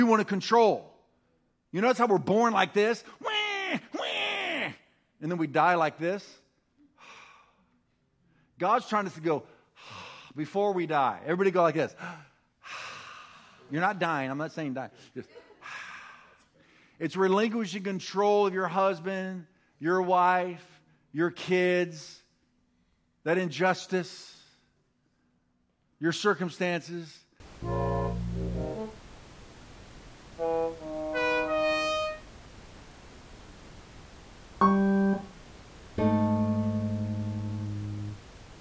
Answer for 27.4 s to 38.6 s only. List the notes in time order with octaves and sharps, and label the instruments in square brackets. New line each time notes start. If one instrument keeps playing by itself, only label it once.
[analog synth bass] A#1 [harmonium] A#2 C#3 F4
[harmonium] D#2
C3 D#3
A3
[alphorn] E3
D#3
[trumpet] B4
D#5
[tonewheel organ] G3 [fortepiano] C#6
[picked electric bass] G#2 [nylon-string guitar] A3 A#3 D#4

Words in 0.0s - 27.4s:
want to control. You notice how we're born like this? And then we die like this? God's trying us to go before we die. Everybody go like this. You're not dying. I'm not saying die. Just it's relinquishing control of your husband, your wife, your kids, that injustice, your circumstances.